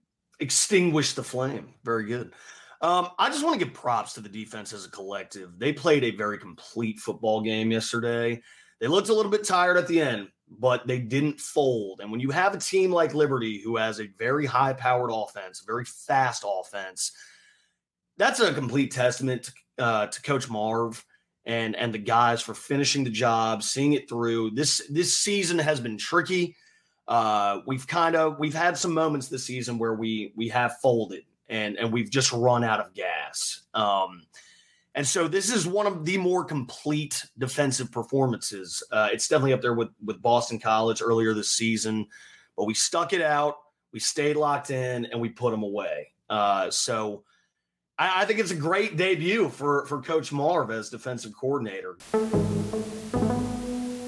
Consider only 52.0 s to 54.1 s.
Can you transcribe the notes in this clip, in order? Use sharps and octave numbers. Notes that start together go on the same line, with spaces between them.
A3
A1 G#2 E3 G#3
A3
G#1 G#2 E3 B3
A3
B3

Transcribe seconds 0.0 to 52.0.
Extinguish the flame. Very good. Um, I just want to give props to the defense as a collective. They played a very complete football game yesterday. They looked a little bit tired at the end, but they didn't fold. And when you have a team like Liberty who has a very high powered offense, very fast offense, that's a complete testament to, uh, to Coach Marve and and the guys for finishing the job, seeing it through. This this season has been tricky. Uh, we've kind of we've had some moments this season where we we have folded and and we've just run out of gas. Um, and so this is one of the more complete defensive performances. Uh, it's definitely up there with with Boston College earlier this season, but we stuck it out. We stayed locked in and we put them away. Uh, so I, I, think it's a great debut for for Coach Marve as defensive coordinator.